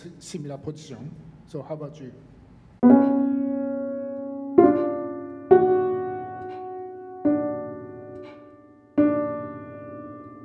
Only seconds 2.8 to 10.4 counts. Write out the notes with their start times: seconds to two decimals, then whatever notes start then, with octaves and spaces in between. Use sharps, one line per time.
2.83 B3
2.90 C#4
4.58 F4
4.63 D4
5.51 F#4
7.25 D4
8.98 D4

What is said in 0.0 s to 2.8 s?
similar position. So how about you?